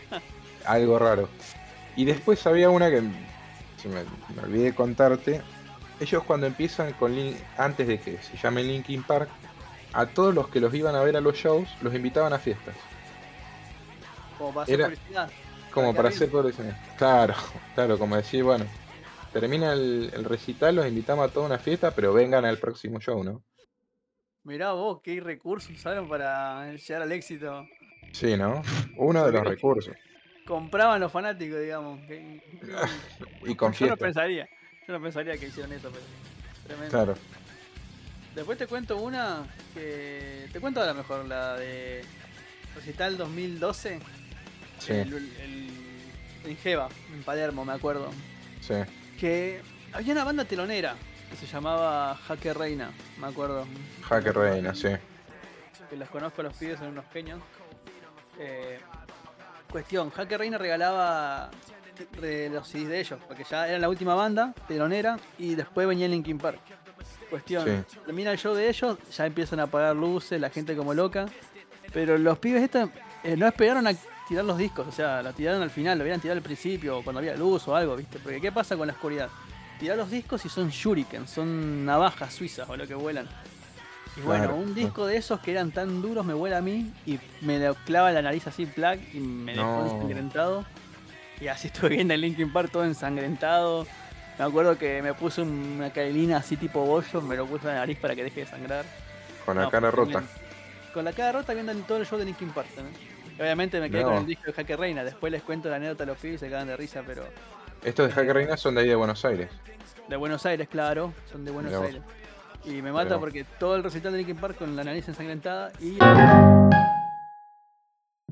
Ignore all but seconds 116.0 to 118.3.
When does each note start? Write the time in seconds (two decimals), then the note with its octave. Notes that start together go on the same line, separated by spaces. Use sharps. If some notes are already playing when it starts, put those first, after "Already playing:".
116.01 A#2 C4 F#4
116.15 A#1 C3 G#5
116.27 G1 G4 D#5 G#5
116.72 G#5